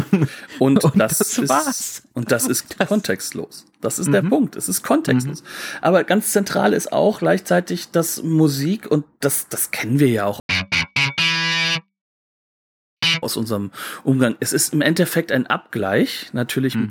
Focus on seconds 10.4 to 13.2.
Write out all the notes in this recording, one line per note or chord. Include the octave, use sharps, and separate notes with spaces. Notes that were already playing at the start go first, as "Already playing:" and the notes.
F#2
E2
C#3
E3
E3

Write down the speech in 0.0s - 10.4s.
Und, und, das, das ist, war's. und das ist das. kontextlos. Das ist mhm. der Punkt. Es ist kontextlos. Mhm. Aber ganz zentral ist auch gleichzeitig das Musik und das, das kennen wir ja auch